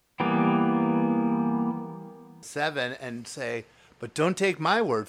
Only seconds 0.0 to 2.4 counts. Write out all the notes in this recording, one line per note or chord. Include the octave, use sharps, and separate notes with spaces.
E3 G3 A#3 B3